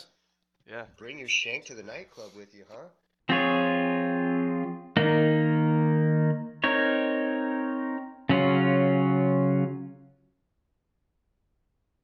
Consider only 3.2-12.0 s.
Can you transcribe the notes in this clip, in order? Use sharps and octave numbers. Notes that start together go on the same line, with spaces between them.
F3 C4 F4 G#4 C#5
D#3 A#3 D#4
C4 D#4 A#4 C#5
C#3 F#3 C#4 F4